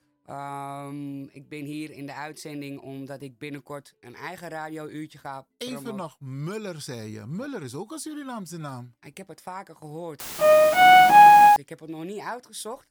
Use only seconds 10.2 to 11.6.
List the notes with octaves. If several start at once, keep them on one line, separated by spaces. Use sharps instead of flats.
D#5
F#5
G#5